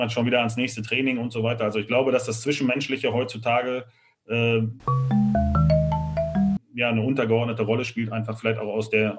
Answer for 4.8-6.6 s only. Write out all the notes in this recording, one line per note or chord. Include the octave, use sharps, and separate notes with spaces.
C3
G#3
D#2
D#3
D#5
A5
E5
G3